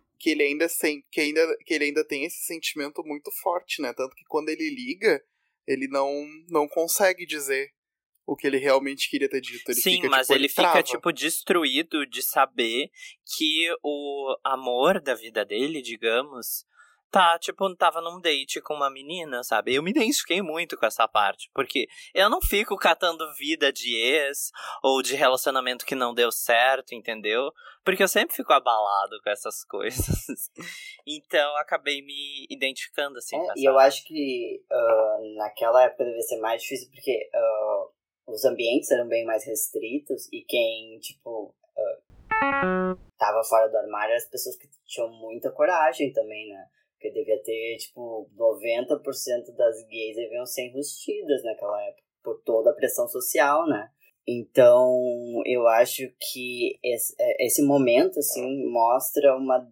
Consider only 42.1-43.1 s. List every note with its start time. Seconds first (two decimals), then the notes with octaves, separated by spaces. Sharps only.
42.31 A4
42.42 C#4
42.52 C#4
42.62 F#3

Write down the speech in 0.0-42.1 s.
que ele ainda sem, que ainda que ele ainda tem esse sentimento muito forte, né? Tanto que quando ele liga, ele não, não consegue dizer o que ele realmente queria ter dito. Ele Sim, fica, mas tipo, ele, fica, trava. tipo, destruído de saber que o amor da vida dele, digamos, tá, tipo, tava num date com uma menina, sabe? Eu me identifiquei muito com essa parte, porque eu não fico catando vida de ex ou de relacionamento que não deu certo, entendeu? Porque eu sempre fico abalado com essas coisas. então, acabei me identificando, assim, É, e eu acho que uh, naquela época devia ser mais difícil porque uh, os ambientes eram bem mais restritos e quem, tipo, uh,